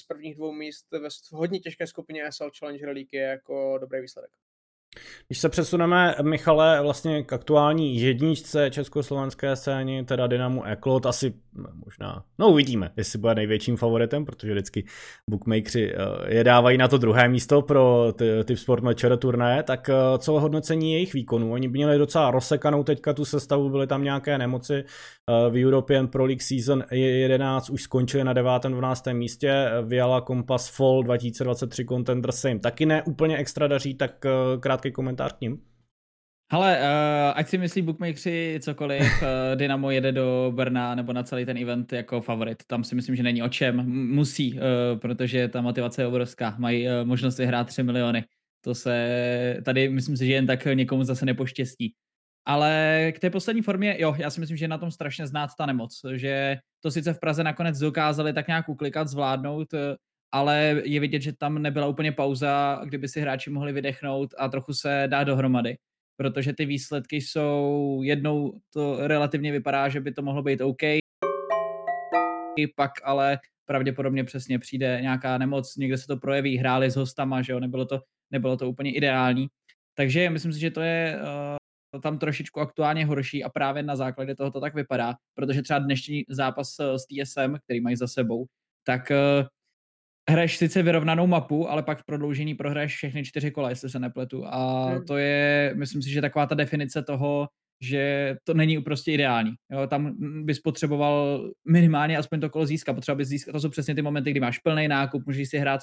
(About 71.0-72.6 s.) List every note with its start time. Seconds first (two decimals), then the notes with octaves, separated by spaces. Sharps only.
71.22 G4 G#4 C#5 C#6
71.50 E5 G#5 C6
71.87 F5
72.12 E4 B4 F5 A5 D#6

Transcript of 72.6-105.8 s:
pak ale pravděpodobně přesně přijde nějaká nemoc, někde se to projeví, hráli s hostama, že jo, nebylo to, nebylo to úplně ideální. Takže myslím si, že to je uh, tam trošičku aktuálně horší a právě na základě toho to tak vypadá, protože třeba dnešní zápas eh, s TSM, který mají za sebou, tak uh, hraješ sice vyrovnanou mapu, ale pak v prodloužení prohraješ všechny čtyři kola, jestli se nepletu. A hmm. to je, myslím si, že taková ta definice toho, že to není prostě ideální. Jo, tam bys potřeboval minimálně aspoň to kolo získat. Potřeba bys získat, to jsou přesně ty momenty, kdy máš plný nákup, můžeš si hrát,